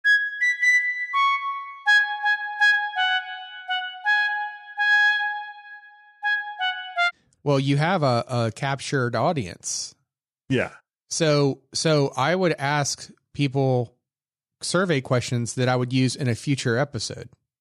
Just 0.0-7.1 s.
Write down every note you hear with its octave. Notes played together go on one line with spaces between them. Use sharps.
G#6
B6
B6
C#6
G#5
G#5
G#5
F#5
F#5
G#5
G#5
G#5
F#5
F5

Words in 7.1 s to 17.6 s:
Well, you have a, a captured audience. yeah, So, so I would ask people survey questions that I would use in a future episode.